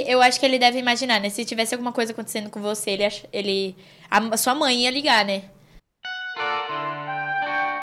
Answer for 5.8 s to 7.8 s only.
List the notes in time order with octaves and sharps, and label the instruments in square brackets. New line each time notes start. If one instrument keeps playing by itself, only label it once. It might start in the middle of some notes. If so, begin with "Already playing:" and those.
[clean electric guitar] F#5
[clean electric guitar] F4 D5 [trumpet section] A4 A#4 F#5
[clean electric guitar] D3 [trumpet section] E4 C6
[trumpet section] G5
[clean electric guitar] D4 F#4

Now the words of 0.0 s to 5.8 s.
Eu acho que ele deve imaginar, né? Se tivesse alguma coisa acontecendo com você, ele. ach- ele a, a sua mãe ia ligar, né?